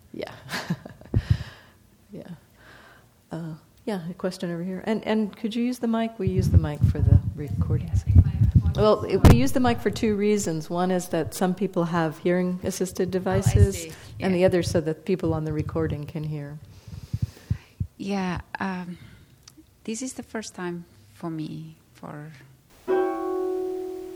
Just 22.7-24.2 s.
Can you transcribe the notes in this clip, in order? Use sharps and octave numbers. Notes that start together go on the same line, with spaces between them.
E4 F#4 C#5 G5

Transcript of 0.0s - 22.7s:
Yeah. yeah. Uh, yeah, a question over here. And and could you use the mic? We use the mic for the recordings. Well, we use the mic for two reasons. One is that some people have hearing assisted devices, see. and the other so that people on the recording can hear. Yeah. Um, this is the first time for me for